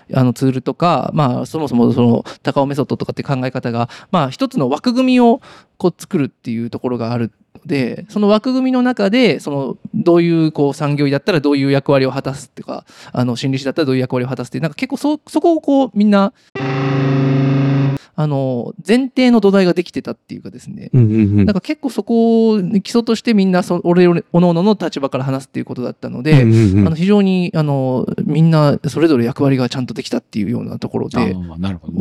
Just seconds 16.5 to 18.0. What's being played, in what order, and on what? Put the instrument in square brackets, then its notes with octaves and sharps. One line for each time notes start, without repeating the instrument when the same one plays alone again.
[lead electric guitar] C#3 G4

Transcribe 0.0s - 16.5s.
あのツールとか、まあ、そもそもその高尾メソッドとかって考え方が、まあ、一つの枠組みをこう作るっていうところがあるので、その枠組みの中で、その、どういうこう産業医だったらどういう役割を果たすっていうか、あの、心理師だったらどういう役割を果たすっていう、なんか結構そ、そこをこう、みんな、